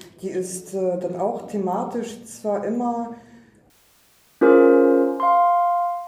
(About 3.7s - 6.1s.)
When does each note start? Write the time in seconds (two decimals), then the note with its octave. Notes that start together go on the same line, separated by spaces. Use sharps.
4.41 C#4 F4 G#4 A#4 C5
5.20 F5 C6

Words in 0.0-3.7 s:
die ist äh, dann auch thematisch zwar immer